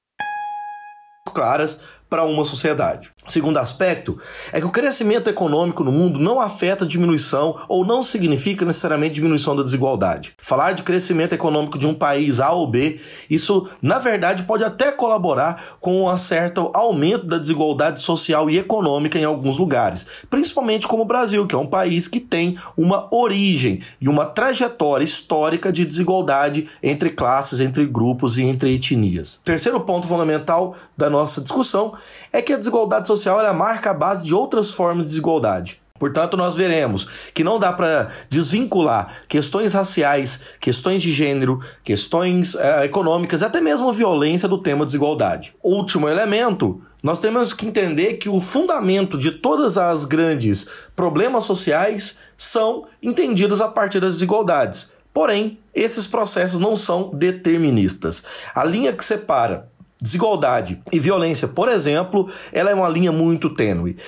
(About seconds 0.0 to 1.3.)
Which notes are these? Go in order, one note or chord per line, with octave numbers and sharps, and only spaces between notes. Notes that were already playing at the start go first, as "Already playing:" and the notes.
G#5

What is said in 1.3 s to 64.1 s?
claras para uma sociedade. Segundo aspecto é que o crescimento econômico no mundo não afeta diminuição ou não significa necessariamente diminuição da desigualdade. Falar de crescimento econômico de um país A ou B, isso na verdade pode até colaborar com um certo aumento da desigualdade social e econômica em alguns lugares, principalmente como o Brasil, que é um país que tem uma origem e uma trajetória histórica de desigualdade entre classes, entre grupos e entre etnias. Terceiro ponto fundamental da nossa discussão é que a desigualdade social ela marca a base de outras formas de desigualdade. Portanto, nós veremos que não dá para desvincular questões raciais, questões de gênero, questões é, econômicas, até mesmo a violência do tema desigualdade. Último elemento, nós temos que entender que o fundamento de todas as grandes problemas sociais são entendidos a partir das desigualdades. Porém, esses processos não são deterministas. A linha que separa Desigualdade e violência, por exemplo, ela é uma linha muito tênue.